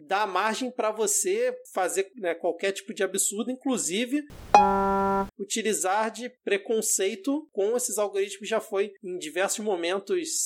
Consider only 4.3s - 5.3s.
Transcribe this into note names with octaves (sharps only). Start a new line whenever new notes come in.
G3 G#5